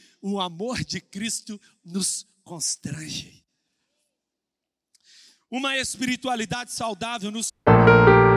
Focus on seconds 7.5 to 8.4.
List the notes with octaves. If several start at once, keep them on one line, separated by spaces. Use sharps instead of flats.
A#1 A#2 A3 A4
A#4
G4